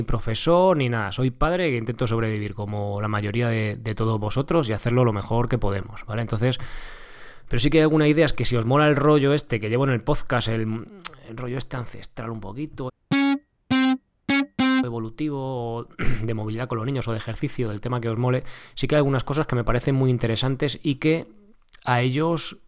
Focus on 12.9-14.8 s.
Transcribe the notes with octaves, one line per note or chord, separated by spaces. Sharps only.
C#4
C4
C#4
C4